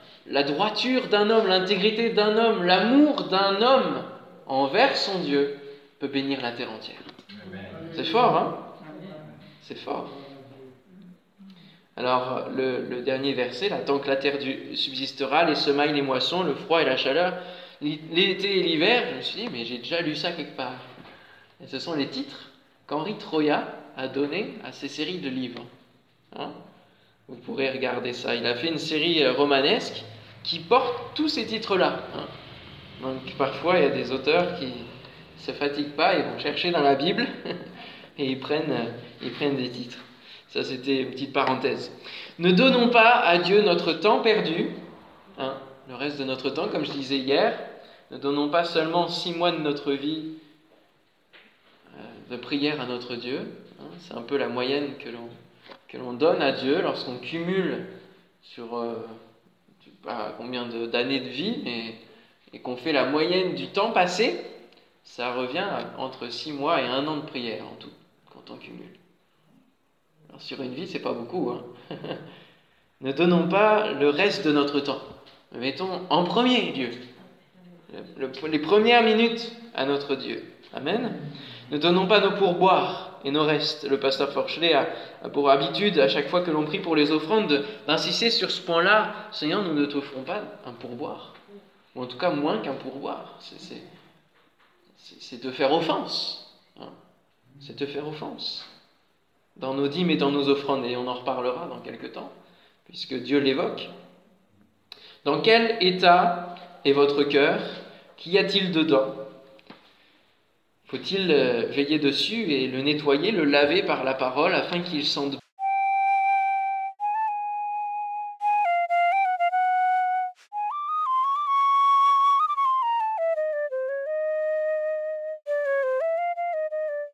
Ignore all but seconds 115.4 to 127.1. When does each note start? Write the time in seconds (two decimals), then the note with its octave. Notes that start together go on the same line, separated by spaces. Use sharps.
115.60 G5
117.01 G#5
117.15 A5
117.28 G#5
118.42 G#5
118.65 F5
118.89 F5
119.12 G5
119.25 F#5
119.39 F5
119.51 F#5
120.53 G#5
120.71 D6
120.89 D#6
121.06 C6
121.24 C#6
121.36 D6
121.47 C#6
122.40 D#6
122.48 D6
122.56 C#6
122.65 C6
122.82 A#5
123.00 A5
123.18 E5
123.36 D#5
123.53 D5
123.71 C5
123.89 C#5
124.06 D#5
125.47 D5
125.66 C#5
125.83 C5
126.01 E5
126.18 F5
126.36 F5
126.53 D#5
126.71 D#5
126.89 D5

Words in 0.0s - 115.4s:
la droiture d'un homme, l'intégrité d'un homme, l'amour d'un homme envers son Dieu peut bénir la terre entière. C'est fort, hein? C'est fort. Alors, le, dernier verset, là, tant que la terre subsistera, les semailles, les moissons, le froid et la chaleur, l'été et l'hiver, je me suis dit, mais j'ai déjà lu ça quelque part. Et ce sont les titres qu'Henri Troya a donnés à ces séries de livres. Hein? Vous pourrez regarder ça. Il a fait une série euh, romanesque qui porte tous ces titres-là. Hein Donc parfois, il y a des auteurs qui ne se fatiguent pas, ils vont chercher dans la Bible et ils prennent, euh, ils prennent des titres. Ça, c'était une petite parenthèse. Ne donnons pas à Dieu notre temps perdu, hein, le reste de notre temps, comme je disais hier. Ne donnons pas seulement six mois de notre vie euh, de prière à notre Dieu. Hein. c'est un peu la moyenne que l'on, que l'on donne à Dieu lorsqu'on cumule sur euh, combien d'années de, vie mais, et qu'on fait la moyenne du temps passé. Ça revient entre six mois et un an de prière en tout, quand on cumule sur une vie, c'est pas beaucoup. Hein. ne donnons pas le reste de notre temps. Mettons en premier Dieu. les premières minutes à notre Dieu. Amen. Ne donnons pas nos pourboires et nos restes. Le pasteur Forchelet a, pour habitude, à chaque fois que l'on prie pour les offrandes, d'insister sur ce point-là. Seigneur, nous ne t'offrons pas un pourboire. Ou en tout cas moins qu'un pourboire. C'est te faire offense. Hein. C'est te faire offense dans nos dîmes et dans nos offrandes, et on en reparlera dans quelques temps, puisque Dieu l'évoque. Dans quel état est votre cœur? Qu'y a-t-il dedans? Faut-il euh, veiller dessus et le nettoyer, le laver par la parole, afin qu'il sente